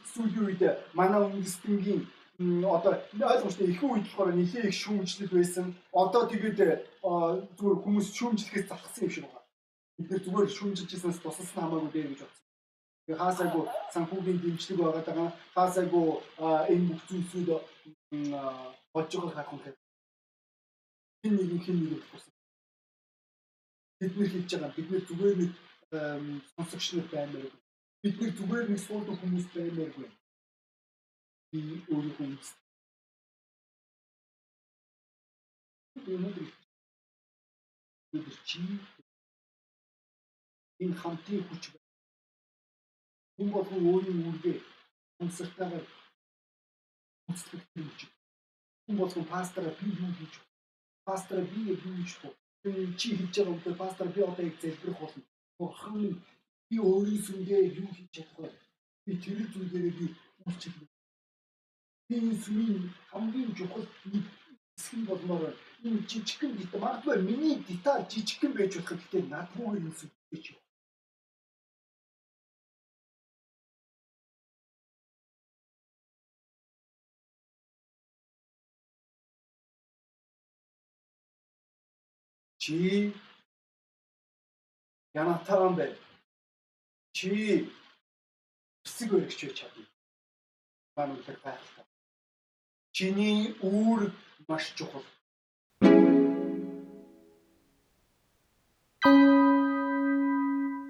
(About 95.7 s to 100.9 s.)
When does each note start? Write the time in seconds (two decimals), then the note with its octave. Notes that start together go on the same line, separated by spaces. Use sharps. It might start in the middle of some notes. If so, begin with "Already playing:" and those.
95.81 F3 G3 B3 C#4 E4 G#4
99.02 C#4 B5 D#6 G6 B6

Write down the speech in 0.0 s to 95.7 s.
сүүлийн үед манай үндэстэнгийн одоо ойлгомжтой их үед болохоор нэлээд их шүүмжлэл байсан. Одоо тэгээд зүгээр хүмүүс шүүмжлэхээс залхсан юм шиг байна. Бид нэр зүгээр шүүмжилжсэнээс тусалсан хамаагүй дээ гэж бодсон. Хаасайгу санхүүгийн дэмжлэг байгаад байгаа. Хаасайгу энэ бүх зүйлсүүд байгааг харах юм. Хин нэг хин нэг тусах. Бид нэр хийж байгаа. Бид нэр зүгээр нэг сонсогч нар баймаар. Бид нэр зүгээр нэг суудаг хүмүүс баймааргүй. Би өөрийнхөө үст. Өнөөдөр чи энэ хамтын хүч хүн болгон өөрийн үргээ хамсартайгаар үсгэх юм чи. Хүн болгон пастораа би юу хийж пастораа би юу хийж хөө. Чи хийж байгаа үедээ пастор би одоо яг залбирах болно. Бурхан би өөрийн сүнгээ юу хийж чадах вэ? Би тэр зүйлээрээ би үйлчлэх. Би энэ сүмийн хамгийн чухал нэг хэсэг болмоор энэ жижигхэн деталь магадгүй миний деталь жижигхэн байж болох гэхдээ надгүй юм сүм гэж Чи янатаран бай. Чи хэсэг өргөж байж чадна. маань үлдэх гайхалтай. Чиний үүрэг маш чухал.